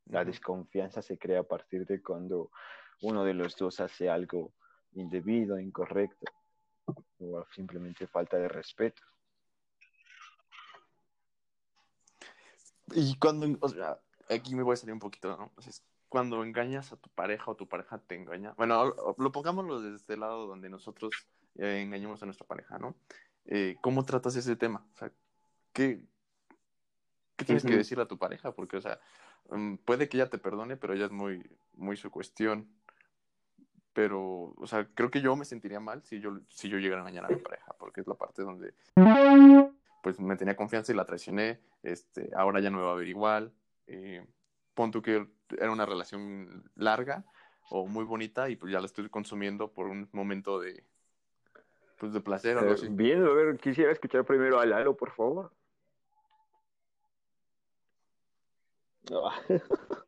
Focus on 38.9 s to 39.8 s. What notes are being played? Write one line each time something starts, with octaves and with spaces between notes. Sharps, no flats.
F#3
A3
C#4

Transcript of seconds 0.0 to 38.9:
La desconfianza se crea a partir de cuando uno de los dos hace algo indebido, incorrecto, o simplemente falta de respeto. Y cuando, o sea, aquí me voy a salir un poquito, ¿no? Cuando engañas a tu pareja o tu pareja te engaña. Bueno, lo pongámoslo desde este lado donde nosotros eh, engañamos a nuestra pareja, ¿no? Eh, ¿Cómo tratas ese tema? O sea, ¿qué, qué tienes que decirle a tu pareja? Porque, o sea, mm, puede que ella te perdone, pero ya es muy, muy su cuestión. Pero, o sea, creo que yo me sentiría mal si yo, si yo llegara a engañar a mi pareja, porque es la parte donde,